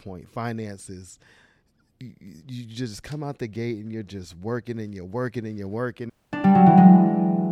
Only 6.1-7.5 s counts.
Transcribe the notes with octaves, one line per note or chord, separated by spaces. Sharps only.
D4
G3
F#3
E3
G#3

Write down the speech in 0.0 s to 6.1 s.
point. Finances. You, you just come out the gate and you're just working and you're working and you're working